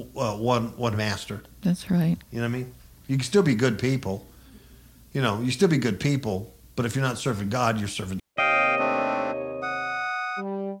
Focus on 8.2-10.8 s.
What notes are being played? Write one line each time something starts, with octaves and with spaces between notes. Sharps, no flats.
D#2 C3 C#5 D#5 F5 G5
A3 C4 D4
F#5 D#6
G3